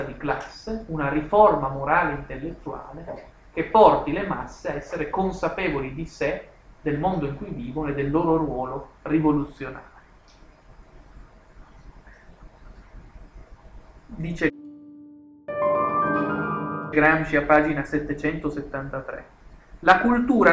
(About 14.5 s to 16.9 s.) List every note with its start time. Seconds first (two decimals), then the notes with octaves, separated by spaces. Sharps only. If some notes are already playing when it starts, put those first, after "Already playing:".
Already playing: D4
15.48 D5
15.62 C6
15.75 D6
15.89 D6
16.02 D#3 G#3 D4 G6
16.16 D#6
16.29 F6
16.43 D6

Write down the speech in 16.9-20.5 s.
Gramsci a pagina 773. La cultura